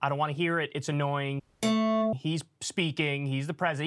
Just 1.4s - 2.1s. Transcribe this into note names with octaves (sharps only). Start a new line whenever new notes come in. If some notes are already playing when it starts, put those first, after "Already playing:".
A3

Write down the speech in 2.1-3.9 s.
He's speaking. He's the president.